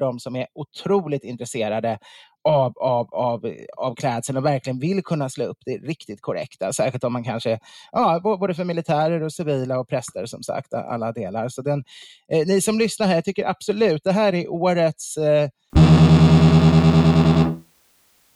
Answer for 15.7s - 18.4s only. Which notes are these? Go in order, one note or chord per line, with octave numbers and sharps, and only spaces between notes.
E2 D#3